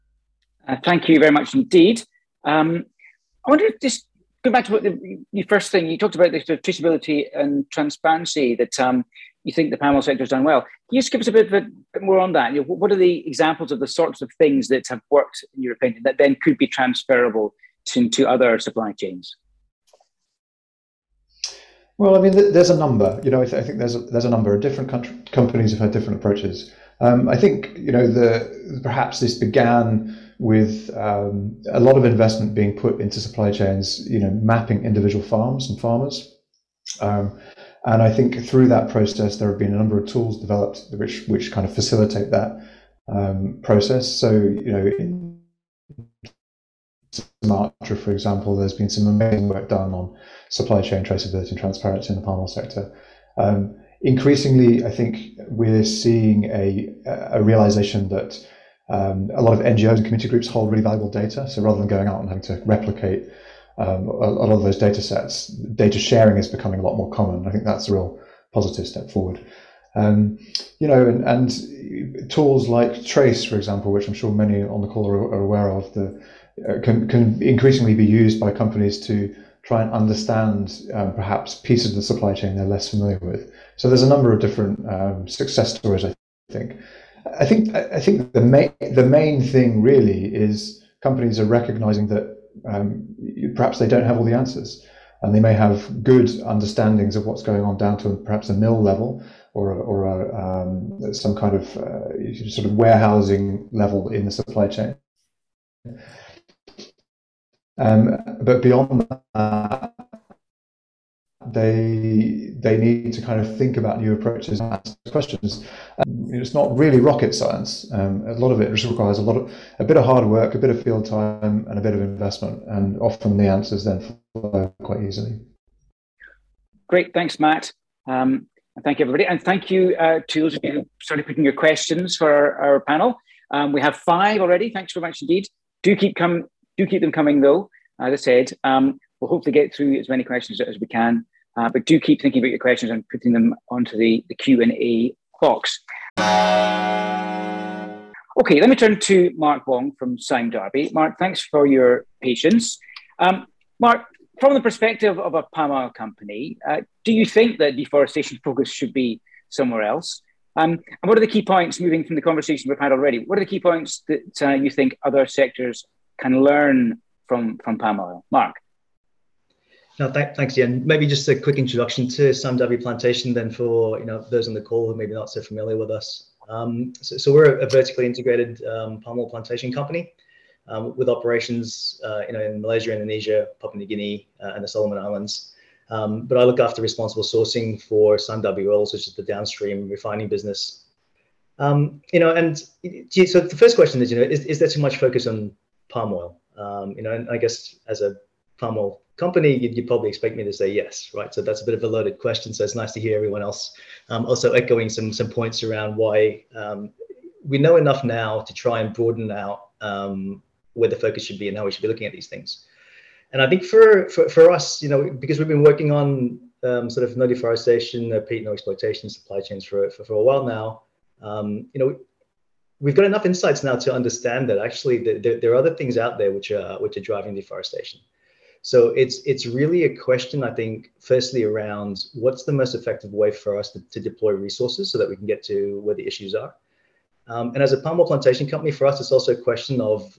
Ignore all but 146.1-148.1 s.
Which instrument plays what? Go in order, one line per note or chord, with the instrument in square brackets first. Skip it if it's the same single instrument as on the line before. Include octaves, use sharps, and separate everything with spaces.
[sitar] G#2 F#3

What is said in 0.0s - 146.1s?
Uh, thank you very much indeed. Um, I wonder if just go back to what the, the first thing you talked about the traceability and transparency that um, you think the oil sector has done well. Can you just give us a bit, a, bit more on that? You know, what are the examples of the sorts of things that have worked, in your opinion, that then could be transferable to, to other supply chains? Well, I mean, there's a number. You know, I, th- I think there's a, there's a number of different country- companies have had different approaches. Um, I think you know the perhaps this began with um, a lot of investment being put into supply chains. You know, mapping individual farms and farmers. Um, and I think through that process, there have been a number of tools developed which which kind of facilitate that um, process. So you know, in Sumatra, for example, there's been some amazing work done on supply chain traceability and transparency in the palm oil sector. Um, increasingly, I think we're seeing a, a realization that um, a lot of NGOs and community groups hold really valuable data. So rather than going out and having to replicate um, a, a, lot of those data sets, data sharing is becoming a lot more common. I think that's a real positive step forward. Um, you know, and, and, tools like Trase, for example, which I'm sure many on the call are, are aware of, the uh, can, can increasingly be used by companies to try and understand um, perhaps pieces of the supply chain they're less familiar with. So there's a number of different um, success stories, I think. I think I think the main the main thing really is companies are recognizing that um, perhaps they don't have all the answers, and they may have good understandings of what's going on down to perhaps a mill level or or a, um, some kind of uh, sort of warehousing level in the supply chain. Um, but beyond that, they they need to kind of think about new approaches and ask questions. Um, it's not really rocket science. Um, a lot of it just requires a lot of a bit of hard work, a bit of field time, and a bit of investment. And often the answers then flow quite easily. Great, thanks, Matt. Um, and thank you, everybody, and thank you uh, to those of you who started putting your questions for our, our panel. Um, we have five already. Thanks very much indeed. Do keep come. Do keep them coming though. As I said, um, we'll hopefully get through as many questions as we can uh, but do keep thinking about your questions and putting them onto the, the Q&A box.